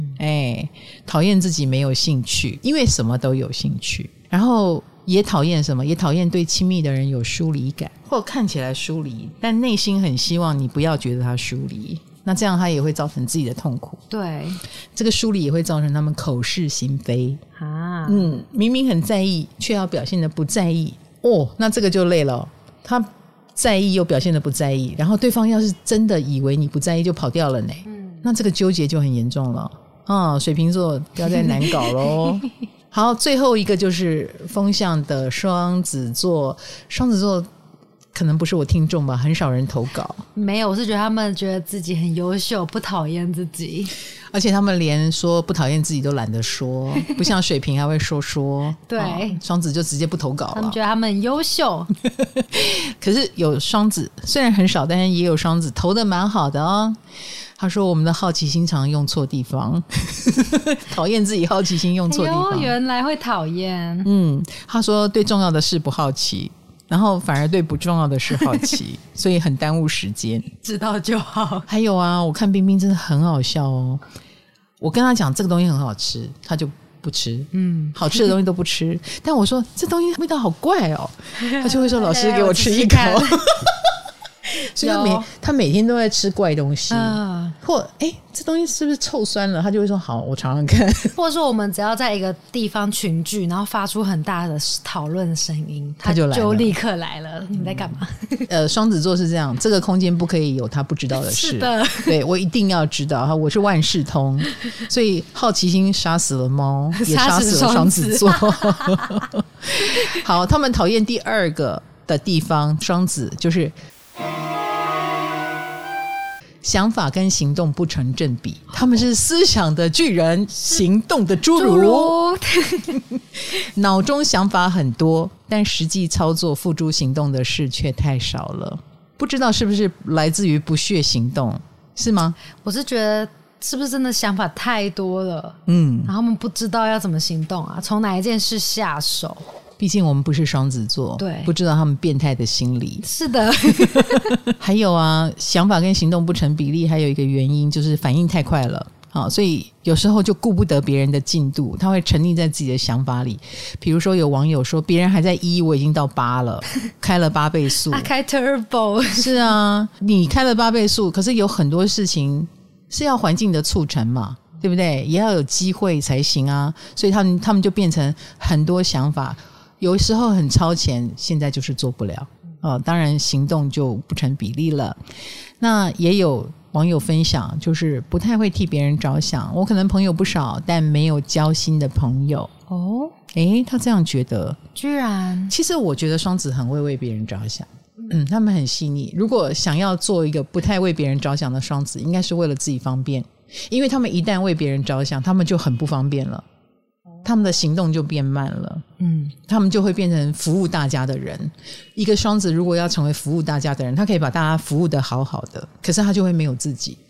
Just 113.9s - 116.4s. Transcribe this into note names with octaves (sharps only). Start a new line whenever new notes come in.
D#3 E4 F4
G#4
F#4
F#5
G5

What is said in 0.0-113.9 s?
哎，讨厌自己没有兴趣，因为什么都有兴趣，然后也讨厌什么，也讨厌对亲密的人有疏离感，或看起来疏离，但内心很希望你不要觉得他疏离。那这样他也会造成自己的痛苦。对，这个疏离也会造成他们口是心非啊。嗯，明明很在意，却要表现的不在意。哦，那这个就累了。他在意又表现的不在意，然后对方要是真的以为你不在意就跑掉了呢？嗯，那这个纠结就很严重了啊。水瓶座不要再难搞喽。好，最后一个就是风向的双子座，双子座。可能不是我听众吧，很少人投稿。没有，我是觉得他们觉得自己很优秀，不讨厌自己，而且他们连说不讨厌自己都懒得说， 不像水瓶还会说说。对，哦，双子就直接不投稿了。他们觉得他们很优秀，可是有双子，虽然很少，但是也有双子投的蛮好的哦。他说：“我们的好奇心常用错地方，讨厌自己好奇心用错地方。哎，原来会讨厌。嗯，他说对重要的事不好奇。”然后反而对不重要的事好奇， 所以很耽误时间。知道就好。还有啊，我看冰冰真的很好笑哦。我跟他讲这个东西很好吃，他就不吃。嗯，好吃的东西都不吃。但我说这东西味道好怪哦，他就会说：“老师给我吃一口。”所以他每他每天都在吃怪东西，啊或哎，这东西是不是臭酸了？他就会说好，我尝尝看。或者说我们只要在一个地方群聚，然后发出很大的讨论声音，他就就立刻来了。你们在干嘛？呃，双子座是这样，这个空间不可以有他不知道的事。是的，对我一定要知道哈，我是万事通，所以好奇心杀死了猫，也杀死了双子座。好，他们讨厌第二个的地方，双子就是。